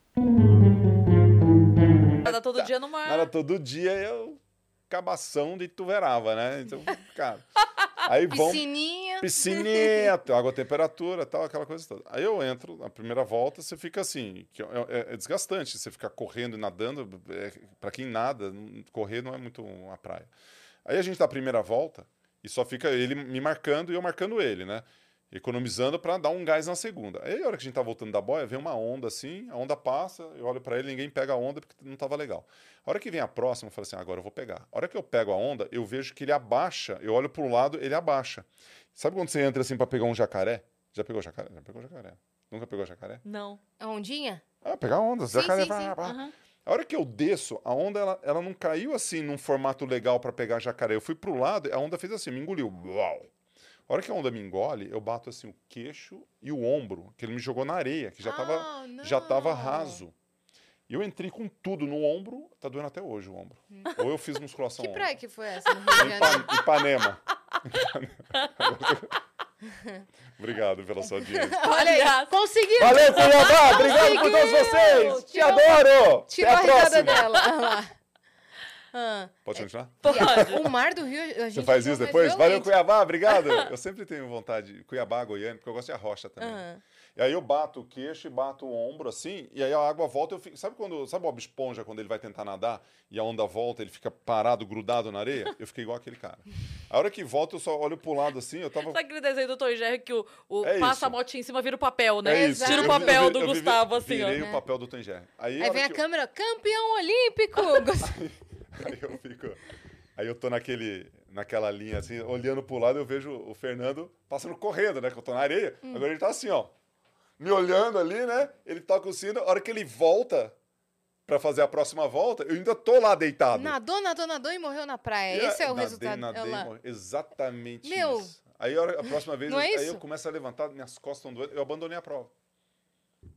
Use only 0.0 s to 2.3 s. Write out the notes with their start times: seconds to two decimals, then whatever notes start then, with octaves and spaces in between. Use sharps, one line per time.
0.17 B3
0.27 A#3
0.37 G#2 A3
0.52 F#3
0.61 G3
0.72 G#2
0.84 F#3
1.07 G#2 F3
1.41 G#2 E3
1.76 G#2 E3
1.90 D#3
2.02 D3